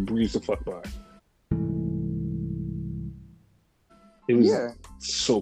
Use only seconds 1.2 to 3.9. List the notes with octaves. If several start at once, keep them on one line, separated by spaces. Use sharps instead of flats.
C2 G#2 E3 A3